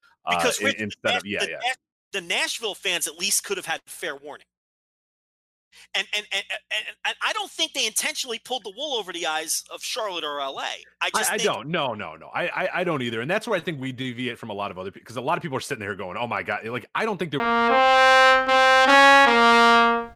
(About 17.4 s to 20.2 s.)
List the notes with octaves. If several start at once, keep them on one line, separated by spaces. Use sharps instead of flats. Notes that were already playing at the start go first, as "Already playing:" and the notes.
Already playing: A#3
C4
C4
C#4
A#3